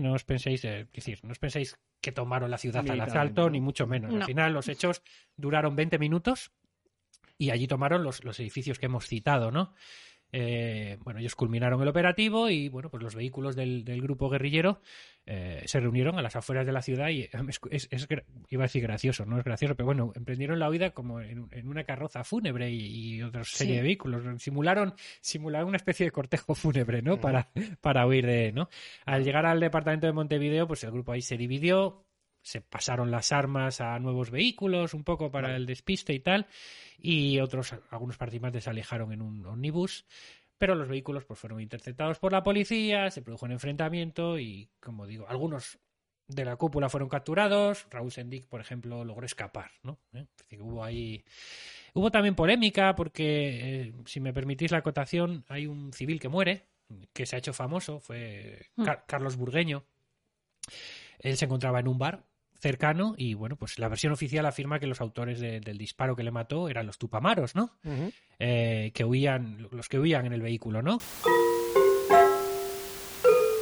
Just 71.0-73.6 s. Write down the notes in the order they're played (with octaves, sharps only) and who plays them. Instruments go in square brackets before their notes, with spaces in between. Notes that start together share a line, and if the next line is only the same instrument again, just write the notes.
[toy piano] F4 A#4 D#6
G4 C5
D4 G4 D5 F5 E6
A4 B4